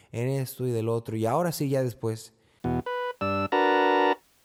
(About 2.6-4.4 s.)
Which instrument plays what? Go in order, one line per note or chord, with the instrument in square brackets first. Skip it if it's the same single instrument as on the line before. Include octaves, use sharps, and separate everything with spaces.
[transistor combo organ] E2 B2
B4
G2 D4 E6
D4 F#4 A#4 B4 A5 A#5